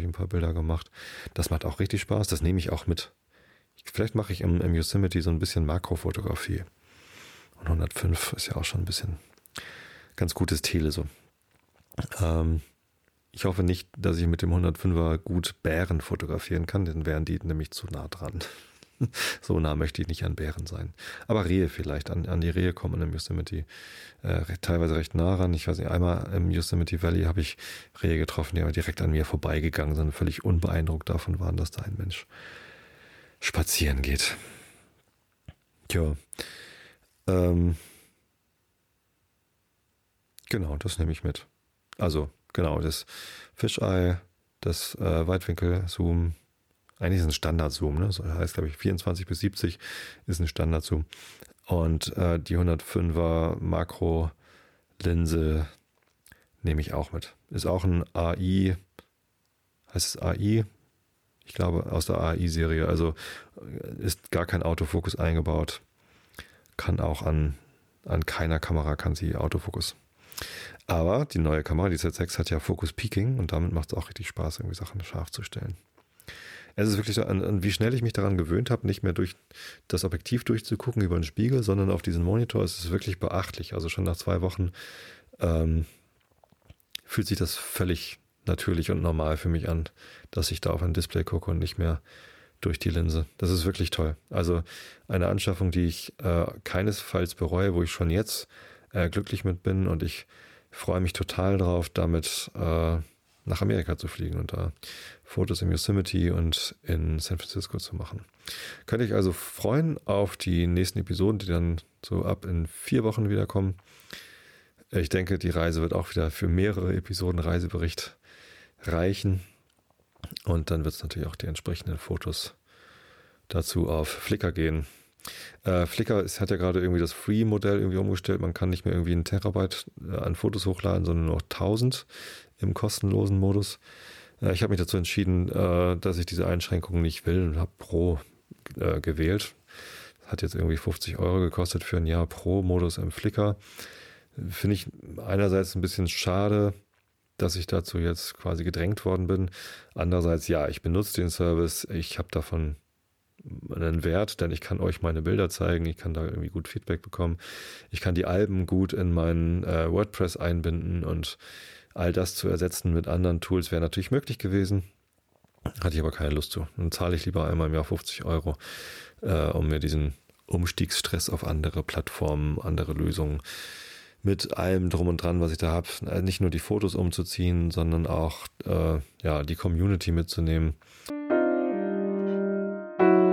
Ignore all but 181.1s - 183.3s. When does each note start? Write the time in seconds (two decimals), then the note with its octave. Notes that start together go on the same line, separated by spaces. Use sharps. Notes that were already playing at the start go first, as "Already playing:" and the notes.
Already playing: D4
181.30 C4 D#4 F4
181.72 G3
182.99 F#3 E4 F#4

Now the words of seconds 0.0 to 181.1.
ich ein paar Bilder gemacht. Das macht auch richtig Spaß, das nehme ich auch mit. Vielleicht mache ich im, im Yosemite so ein bisschen Makrofotografie. Und 105 ist ja auch schon ein bisschen ganz gutes Tele so. Ähm, ich hoffe nicht, dass ich mit dem 105er gut Bären fotografieren kann, denn wären die nämlich zu nah dran. so nah möchte ich nicht an Bären sein. Aber Rehe vielleicht. An, an die Rehe kommen im Yosemite äh, teilweise recht nah ran. Ich weiß nicht, einmal im Yosemite Valley habe ich Rehe getroffen, die aber direkt an mir vorbeigegangen sind, völlig unbeeindruckt davon waren, dass da ein Mensch spazieren geht. Tja. Ähm, genau, das nehme ich mit. Also, genau, das Fisheye, das äh, Weitwinkel-Zoom, eigentlich ist ein Standard-Zoom, ne? So heißt, glaube ich, 24 bis 70 ist ein Standard-Zoom. Und äh, die 105er Makro-Linse nehme ich auch mit. Ist auch ein AI, heißt es AI? Ich glaube, aus der AI-Serie. Also äh, ist gar kein Autofokus eingebaut. Kann auch an, an keiner Kamera kann sie Autofokus. Aber die neue Kamera, die Z6, hat ja Focus Peaking und damit macht es auch richtig Spaß, irgendwie Sachen scharf zu stellen. Es ist wirklich an, an wie schnell ich mich daran gewöhnt habe, nicht mehr durch das Objektiv durchzugucken über den Spiegel, sondern auf diesen Monitor. Es ist wirklich beachtlich. Also schon nach zwei Wochen ähm, fühlt sich das völlig natürlich und normal für mich an, dass ich da auf ein Display gucke und nicht mehr durch die Linse. Das ist wirklich toll. Also eine Anschaffung, die ich äh, keinesfalls bereue, wo ich schon jetzt äh, glücklich mit bin und ich freue mich total drauf, damit äh, nach Amerika zu fliegen und da Fotos im Yosemite und in San Francisco zu machen. Könnte ich also freuen auf die nächsten Episoden, die dann so ab in vier Wochen wiederkommen. Ich denke, die Reise wird auch wieder für mehrere Episoden Reisebericht reichen. Und dann wird es natürlich auch die entsprechenden Fotos dazu auf Flickr gehen. Äh, Flickr ist, hat ja gerade irgendwie das Free-Modell irgendwie umgestellt. Man kann nicht mehr irgendwie einen Terabyte äh, an Fotos hochladen, sondern nur noch 1000 im kostenlosen Modus. Äh, ich habe mich dazu entschieden, äh, dass ich diese Einschränkungen nicht will und habe Pro äh, gewählt. Das hat jetzt irgendwie 50 Euro gekostet für ein Jahr Pro-Modus im Flickr. Finde ich einerseits ein bisschen schade, dass ich dazu jetzt quasi gedrängt worden bin. Andererseits, ja, ich benutze den Service. Ich habe davon einen Wert, denn ich kann euch meine Bilder zeigen, ich kann da irgendwie gut Feedback bekommen, ich kann die Alben gut in meinen äh, WordPress einbinden und all das zu ersetzen mit anderen Tools wäre natürlich möglich gewesen. Hatte ich aber keine Lust zu. Dann zahle ich lieber einmal im Jahr 50 Euro, äh, um mir diesen Umstiegsstress auf andere Plattformen, andere Lösungen mit allem drum und dran, was ich da habe, äh, nicht nur die Fotos umzuziehen, sondern auch äh, ja die Community mitzunehmen